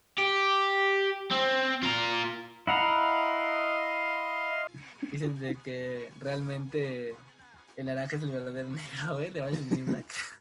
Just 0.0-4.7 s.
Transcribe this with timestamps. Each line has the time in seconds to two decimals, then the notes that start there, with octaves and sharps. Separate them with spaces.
0.18 G4
1.31 C4
1.83 F4 A#4
2.67 E4 D#5 F5 F#5 A#5 C6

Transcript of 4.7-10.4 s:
Dicen de que realmente el naranja es el verdadero negro, güey, de Orange is the New Black.